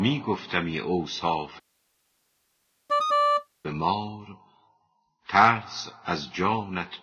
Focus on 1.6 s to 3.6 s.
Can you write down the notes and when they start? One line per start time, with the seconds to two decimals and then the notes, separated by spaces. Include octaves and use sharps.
2.90 D5
3.01 D#6
3.11 D5